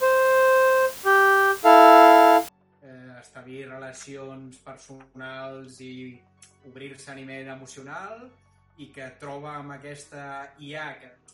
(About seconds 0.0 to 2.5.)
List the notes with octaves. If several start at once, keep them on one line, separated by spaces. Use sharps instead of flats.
C5
G4
E4 A4 F5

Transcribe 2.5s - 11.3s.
eh, establir relacions personals i obrir-se a nivell emocional i que troba amb aquesta IA, que